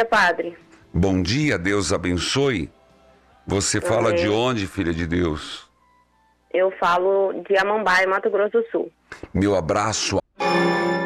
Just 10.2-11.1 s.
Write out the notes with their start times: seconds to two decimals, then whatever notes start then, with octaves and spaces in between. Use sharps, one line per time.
10.40 C#2 F3 G3 C5 C#5 G5 G#5 A6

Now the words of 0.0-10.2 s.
padre. Bom dia, Deus abençoe. Você fala Amém. de onde, filha de Deus? Eu falo de Amambai, Mato Grosso do Sul. Meu abraço